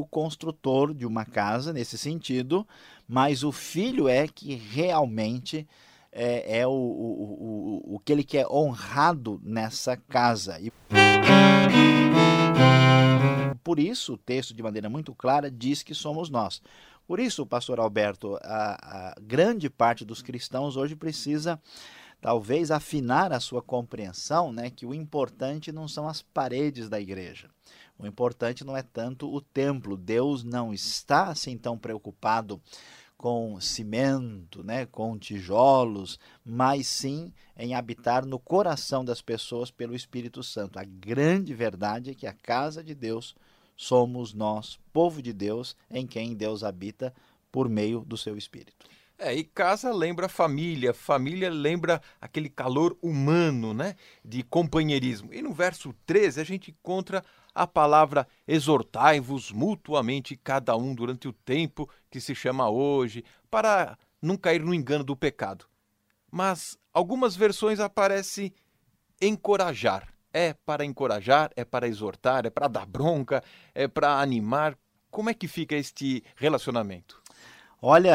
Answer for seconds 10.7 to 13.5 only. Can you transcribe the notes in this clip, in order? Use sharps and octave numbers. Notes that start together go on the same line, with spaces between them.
G#2 G4
C#3 G3 C#4
D3 B3 D#4
E3 A4
C3 C4
C#3